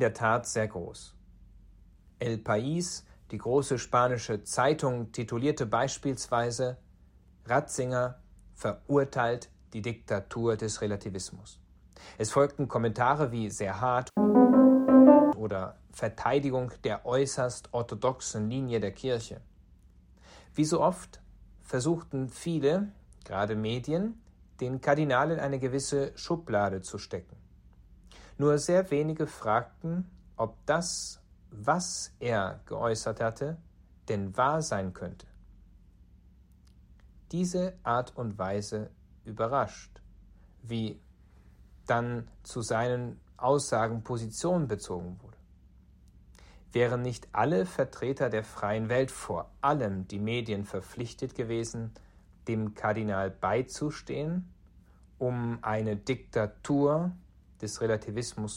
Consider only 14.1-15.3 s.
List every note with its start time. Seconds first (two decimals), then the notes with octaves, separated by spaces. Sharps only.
14.17 G#3
14.35 B3
14.53 C4
14.88 C4
15.07 D4